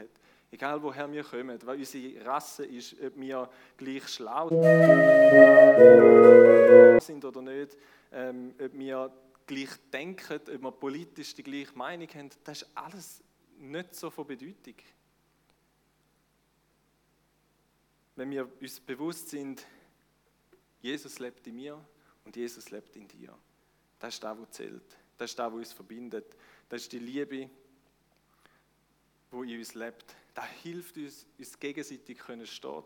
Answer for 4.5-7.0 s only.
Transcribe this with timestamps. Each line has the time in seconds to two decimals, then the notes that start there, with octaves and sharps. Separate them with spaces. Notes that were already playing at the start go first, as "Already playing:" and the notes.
Already playing: E3
4.63 D#5
4.81 E5
4.86 C#3 D#5
5.31 C#3
5.77 A#2 B4
5.99 G#4
6.22 B4
6.45 C#5
6.68 A#2 B4